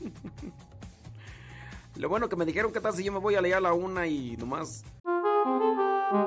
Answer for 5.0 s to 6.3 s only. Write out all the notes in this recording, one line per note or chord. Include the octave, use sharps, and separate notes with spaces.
F4
G#4
C4
A4
G4
G#3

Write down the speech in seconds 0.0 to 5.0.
lo bueno que me dijeron que tal si yo me voy a leer a la una y nomás